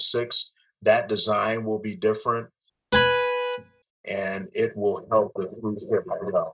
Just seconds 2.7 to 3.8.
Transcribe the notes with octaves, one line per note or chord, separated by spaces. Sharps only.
B4 G#5 B5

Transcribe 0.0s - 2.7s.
six. That design will be different